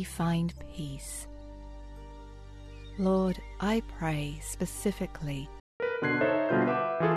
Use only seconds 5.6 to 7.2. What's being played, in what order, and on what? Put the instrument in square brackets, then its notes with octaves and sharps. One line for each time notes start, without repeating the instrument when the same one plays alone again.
[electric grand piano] A#4 B4
B2 D3 C6 F#6 G#6 C7
D#4 A4 C5 C#5 E5
B2 D3 G3 F4 B4 G6
B4 E5 F#5 D6
E3 F4 G#4 A4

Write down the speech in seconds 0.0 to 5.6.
find peace. Lord, I pray specifically